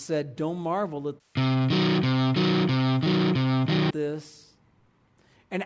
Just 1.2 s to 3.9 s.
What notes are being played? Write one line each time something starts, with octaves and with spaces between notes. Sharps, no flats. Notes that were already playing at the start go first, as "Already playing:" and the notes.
C3
D#3 F#3
C3
D#3 F#3
C3
D#3 F#3
C3
D#3 F#3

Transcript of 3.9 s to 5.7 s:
this. An